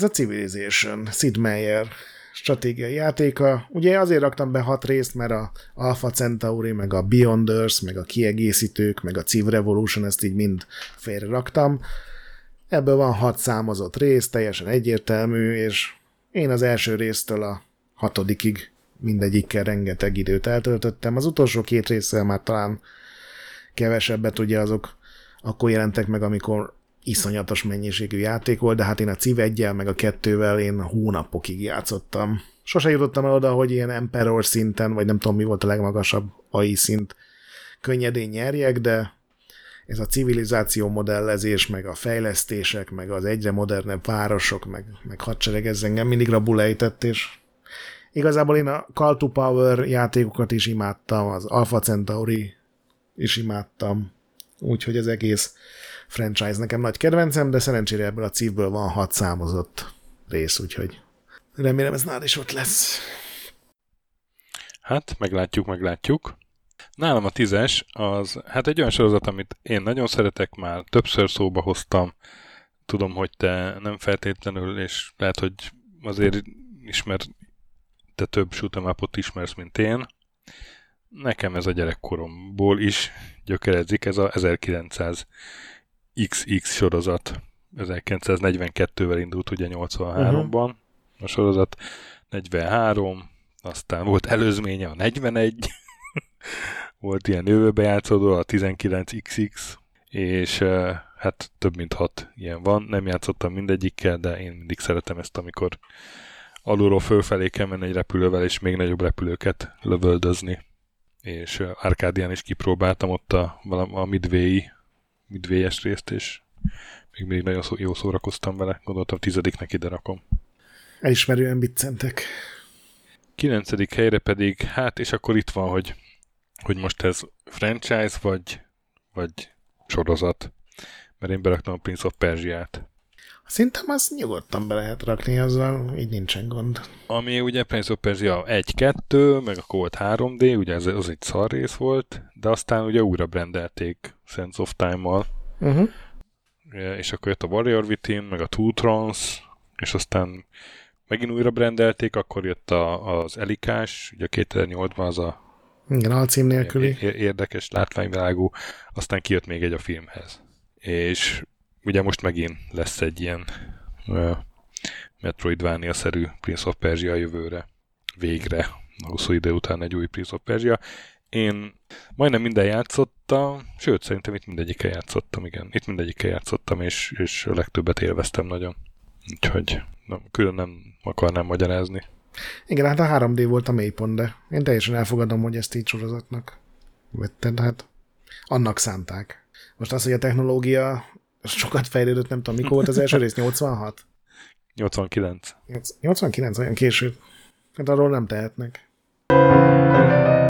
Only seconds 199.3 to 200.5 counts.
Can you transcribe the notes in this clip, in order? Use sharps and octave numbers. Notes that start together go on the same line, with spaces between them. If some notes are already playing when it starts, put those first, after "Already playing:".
Already playing: E2 C#3 E3 B4 C5
E2 C#3 E3
B4
E2 C3 E3 C5
D5
D#5